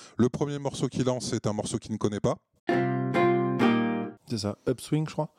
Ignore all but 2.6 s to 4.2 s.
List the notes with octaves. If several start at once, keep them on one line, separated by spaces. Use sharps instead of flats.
C3 G3 C4 F4
C3 G3 C4 F4
A#2 G3 A#3 D#4 G4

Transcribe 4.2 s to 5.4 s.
C'est ça. Upswing, je crois.